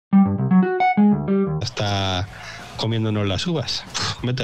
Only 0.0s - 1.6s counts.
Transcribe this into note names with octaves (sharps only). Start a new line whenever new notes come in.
G3
G2
C2
F#3
F#4
F#5
G#3
D2
G3
D#2